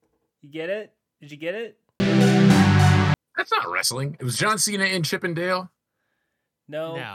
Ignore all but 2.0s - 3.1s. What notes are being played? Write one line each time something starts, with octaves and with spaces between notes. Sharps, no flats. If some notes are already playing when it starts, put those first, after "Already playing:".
Already playing: C3 E3 G3
F#5
G2 D3 F#3 G5
F#5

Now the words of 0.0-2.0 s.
You get it? Did you get it?